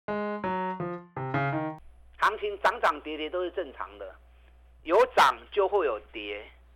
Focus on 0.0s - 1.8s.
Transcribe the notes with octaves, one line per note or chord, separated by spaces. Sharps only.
G#3
F#3
F3
C3
C#3
D#3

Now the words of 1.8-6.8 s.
行情涨涨跌跌都是正常的，有涨就会有跌，